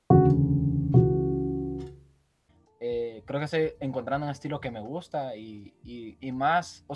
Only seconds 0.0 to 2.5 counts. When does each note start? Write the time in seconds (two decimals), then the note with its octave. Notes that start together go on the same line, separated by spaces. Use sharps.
0.10 E1 D2 C#3 F#4
0.94 C#2 C#3 E3 F#4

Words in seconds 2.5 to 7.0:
eh, creo que estoy encontrando un estilo que me gusta y, y, y más, o